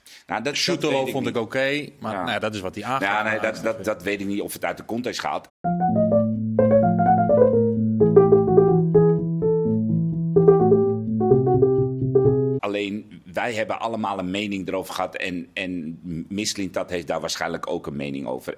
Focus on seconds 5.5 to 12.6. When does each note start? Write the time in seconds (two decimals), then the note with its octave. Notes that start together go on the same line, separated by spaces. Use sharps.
5.64 F3 F5
5.80 F#5
5.88 A2
5.96 D#5
6.12 A2 D5
6.35 A2
6.59 A2 C5
6.71 C#5
6.82 F3 F5
6.99 F5
7.06 A2 F#5
7.18 F5
7.29 A2 D5
7.37 B4
7.41 C5
7.53 A2 A#4
7.77 A2
8.00 E3 G#4
8.16 G4
8.24 A2
8.32 G4
8.47 E3 F#4
8.57 G4
8.68 E3 F#4
8.94 E3 G#4
9.18 E3
9.42 E3 A4
9.65 A2
9.89 E3
10.12 E3
10.36 E3 G4
10.48 G4
10.60 A2 F#4
10.71 G4
10.83 A2
11.07 A2
11.20 F#4
11.30 C3 G4
11.46 F#4
11.54 C3
11.62 G4
11.78 C3
12.01 C3
12.15 G4
12.25 C3 G#4